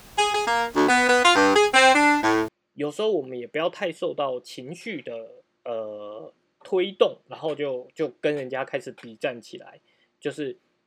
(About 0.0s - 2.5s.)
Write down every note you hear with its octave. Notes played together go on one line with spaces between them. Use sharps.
G#4
G#4
A#3
D2
B3
B3
F4
G2
G#4
C4
D4
A2